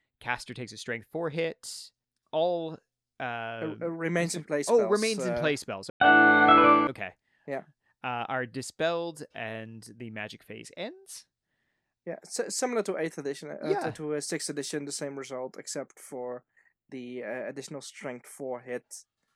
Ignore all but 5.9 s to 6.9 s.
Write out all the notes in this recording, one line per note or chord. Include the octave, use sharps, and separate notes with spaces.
A2 E3 D4 F#5
E5
B4
D5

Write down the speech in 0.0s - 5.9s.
caster takes a strength 4 hit all uh, remains in place. Oh, remains in uh, play spells.